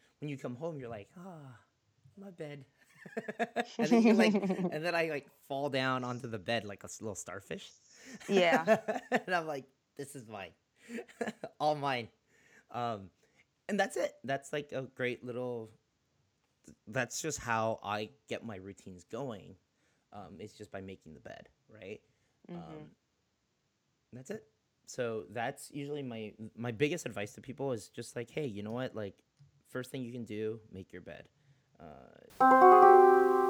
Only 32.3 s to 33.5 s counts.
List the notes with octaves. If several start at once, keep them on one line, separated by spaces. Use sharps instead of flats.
C4
C5
F#4
G#4
G4